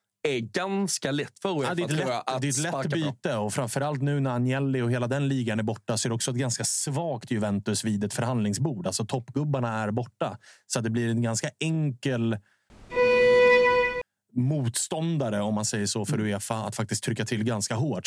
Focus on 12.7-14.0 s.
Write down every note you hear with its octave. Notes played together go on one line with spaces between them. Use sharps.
B4